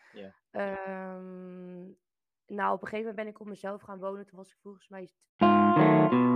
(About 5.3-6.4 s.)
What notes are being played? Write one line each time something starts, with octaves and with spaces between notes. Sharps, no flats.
G#2 F4
D#3 F#3 A3
B2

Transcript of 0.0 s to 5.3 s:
Yeah nou, op een gegeven moment ben ik op mezelf gaan wonen. Toen was ik volgens mij